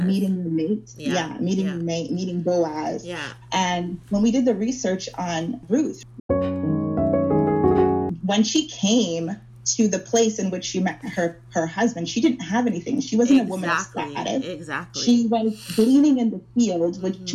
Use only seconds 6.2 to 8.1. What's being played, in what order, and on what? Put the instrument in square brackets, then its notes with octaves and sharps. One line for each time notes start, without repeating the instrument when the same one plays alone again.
[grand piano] F#2 C#5
D#3 G#3
F#2 E5
C#5
D#3 G#3 G#4
G#4
F#2 F#4
G#4
F#4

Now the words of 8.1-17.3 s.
when she came to the place in which she met her her husband, she didn't have anything. She wasn't a woman of Exactly. status. Exactly. She was gleaning in the field, which Mhm.